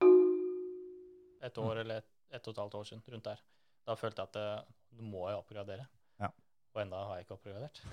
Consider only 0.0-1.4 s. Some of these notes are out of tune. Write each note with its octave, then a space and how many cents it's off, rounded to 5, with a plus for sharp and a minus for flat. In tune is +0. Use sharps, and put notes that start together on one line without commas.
D#4 +0 F#4 -30